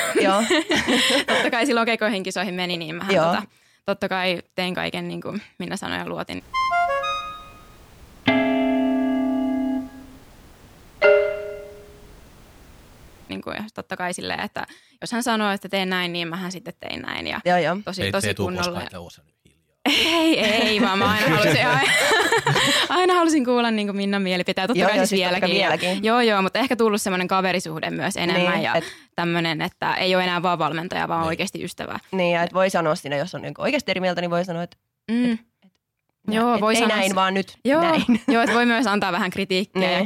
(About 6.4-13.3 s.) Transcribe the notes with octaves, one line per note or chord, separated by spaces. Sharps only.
C6
F5
C#5
D#6
C4 D4 G#4 E5 F5
G#4 D5 D#5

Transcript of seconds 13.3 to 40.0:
Niin kuin, ja totta kai silleen, että jos hän sanoo, että teen näin, niin mähän sitten tein näin. Ja joo, joo. tosi, Ei, se tosi ei kunnolla. koskaan, Ei, ei, vaan mä aina halusin, aina, aina halusin kuulla niin Minnan mielipiteen. Totta Joo, kai joo, siis siis totta kai vieläkin. vieläkin. Joo, joo, mutta ehkä tullut semmoinen kaverisuhde myös enemmän Niin, ja et- tämmöinen, että ei ole enää vaan valmentaja, vaan Niin. oikeasti ystävä. Niin, ja että voi sanoa siinä, jos on niin oikeasti eri mieltä, niin voi sanoa, että Mm. Joo, et voi ei sanoa näin, vaan nyt Joo, näin. joo että voi myös antaa vähän kritiikkiä ja Niin.